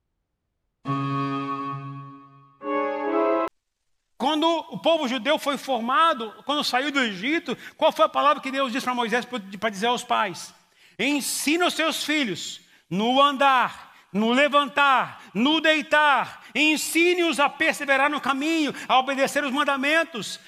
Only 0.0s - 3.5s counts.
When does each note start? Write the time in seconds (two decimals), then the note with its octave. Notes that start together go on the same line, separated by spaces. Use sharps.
0.86 C#3 C#6
2.65 D4 G#4 C#5
3.09 E4 G#4 C5 E5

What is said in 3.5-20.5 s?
Quando o povo judeu foi formado, quando saiu do Egito, qual foi a palavra que Deus disse para Moisés para dizer aos pais? Ensina os seus filhos no andar, no levantar, no deitar. Ensine-os a perseverar no caminho, a obedecer os mandamentos.